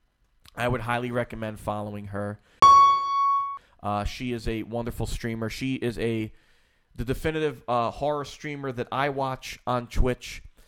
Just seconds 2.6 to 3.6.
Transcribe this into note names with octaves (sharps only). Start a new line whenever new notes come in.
C#6